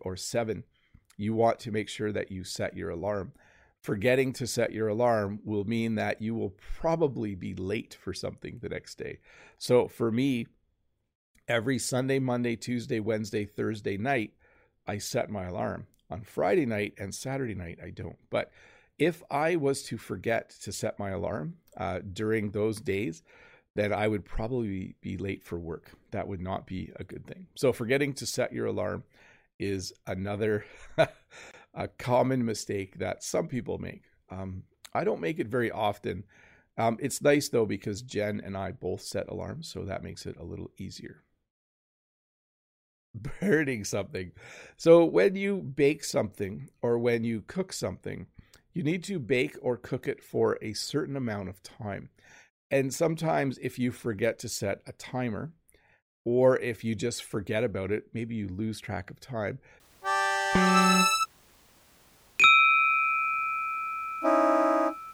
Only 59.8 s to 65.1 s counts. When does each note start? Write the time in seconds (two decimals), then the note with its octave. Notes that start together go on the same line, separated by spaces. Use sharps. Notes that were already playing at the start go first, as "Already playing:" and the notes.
60.04 G4 D5 A5
60.55 F#3 E6
62.40 E6 D7 D#7
64.24 C#4 D#4 E4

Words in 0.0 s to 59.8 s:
or 7, you want to make sure that you set your alarm. Forgetting to set your alarm will mean that you will probably be late for something the next day. So for me, every Sunday, Monday, Tuesday, Wednesday, Thursday night, I set my alarm. On Friday night and Saturday night, I don't. But if I was to forget to set my alarm uh, during those days, then I would probably be late for work. That would not be a good thing. So, forgetting to set your alarm is another a common mistake that some people make. Um, I don't make it very often. Um, it's nice though because Jen and I both set alarms, so that makes it a little easier burning something. So when you bake something or when you cook something, you need to bake or cook it for a certain amount of time. And sometimes if you forget to set a timer or if you just forget about it, maybe you lose track of time,